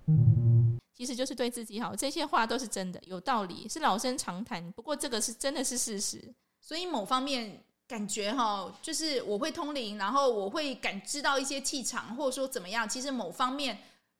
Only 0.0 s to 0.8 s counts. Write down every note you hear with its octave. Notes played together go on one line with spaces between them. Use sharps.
D#3
A#2
A2
A#2